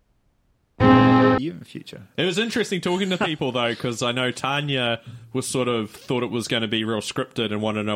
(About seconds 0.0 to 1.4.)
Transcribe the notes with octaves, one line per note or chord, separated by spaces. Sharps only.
G2 A#2 G#3 C4 G#4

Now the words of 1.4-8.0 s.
you in the future. It was interesting talking to people though, because I know Tanya was sort of thought it was going to be real scripted and wanted to know